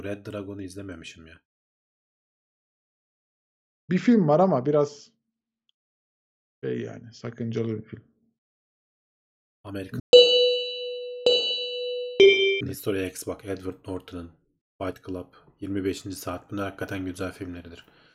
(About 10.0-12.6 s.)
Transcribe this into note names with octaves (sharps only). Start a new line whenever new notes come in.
B4
B4
G4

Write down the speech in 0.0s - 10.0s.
Red Dragon'u izlememişim ya. Bir film var ama biraz şey yani sakıncalı bir film. American